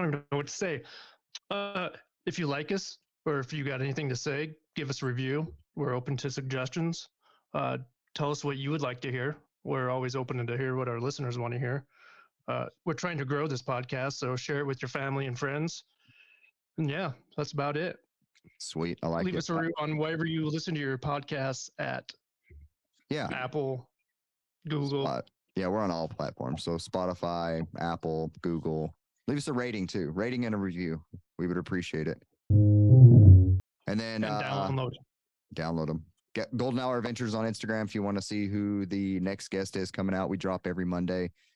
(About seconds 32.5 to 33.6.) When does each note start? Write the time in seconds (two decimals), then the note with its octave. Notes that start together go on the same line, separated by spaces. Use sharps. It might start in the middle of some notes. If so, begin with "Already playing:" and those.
Already playing: G#2
32.89 C3
33.00 A#2
33.11 G#2
33.23 F#2